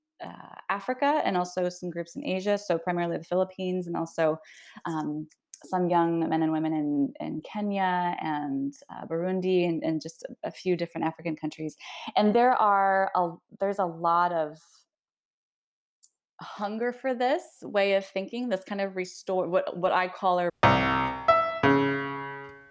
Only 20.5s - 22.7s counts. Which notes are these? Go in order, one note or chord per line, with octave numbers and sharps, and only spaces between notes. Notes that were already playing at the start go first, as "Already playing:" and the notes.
C2
E5
C#3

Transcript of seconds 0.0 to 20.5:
uh, Africa and also some groups in Asia, so primarily the Philippines and also um, some young men and women in, in Kenya and uh, Burundi and, and just a, a few different African countries. And there are a, there's a lot of hunger for this way of thinking this kind of restored what what i call a